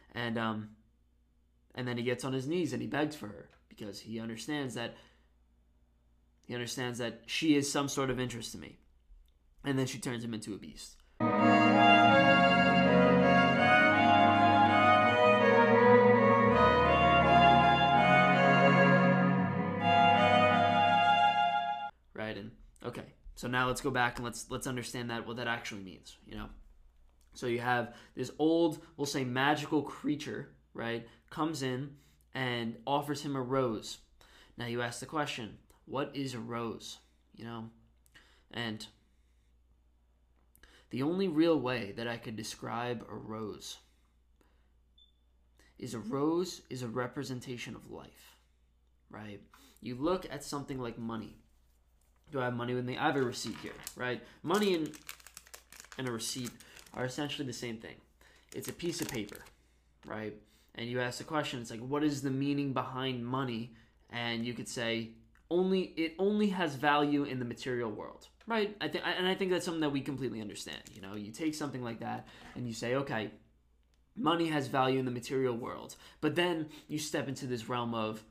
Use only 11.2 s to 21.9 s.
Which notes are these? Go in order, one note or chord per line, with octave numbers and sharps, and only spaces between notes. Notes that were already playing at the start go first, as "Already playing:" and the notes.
Already playing: A#2 G#3 B3 D#4
C#5 F5
F5 G#5
F2 C#3 F#3 A#3 C#5 F5
B4 D#5
C#5 F5
G#2 D#3 A#3 C#4 F4 D#5 F#5
F5 G#5
F5 G#5
D#5 F#5
A#2 G#3 B3 B4 D#5
A#4 C#5
B4
A#4 C#5
D#2 C#3 F3 A#3 F4 B4 D#5
C#5 F5
F5 G#5
F5 G#5
C#3 F#3 B3 F4 D#5 F#5
C#5 F5
G#2 F3 B3
F5 G#5
D#5 F#5
F5 G#5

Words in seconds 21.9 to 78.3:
right? And okay, so now let's go back and let's let's understand that what that actually means, you know. So you have this old, we'll say magical creature, right? Comes in and offers him a rose. Now you ask the question, what is a rose? You know? And the only real way that I could describe a rose is a rose is a representation of life, right? You look at something like money do I have money with me? I have a receipt here, right? Money and, and a receipt are essentially the same thing. It's a piece of paper, right? And you ask the question, it's like, what is the meaning behind money? And you could say, only it only has value in the material world, right? I think, and I think that's something that we completely understand. You know, you take something like that and you say, okay, money has value in the material world, but then you step into this realm of,